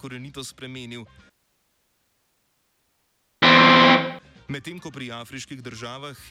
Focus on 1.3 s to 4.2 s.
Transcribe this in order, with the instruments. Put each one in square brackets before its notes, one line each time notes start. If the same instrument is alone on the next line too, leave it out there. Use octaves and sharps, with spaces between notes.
[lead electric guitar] E2 C4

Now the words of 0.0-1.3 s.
korenito spremenil.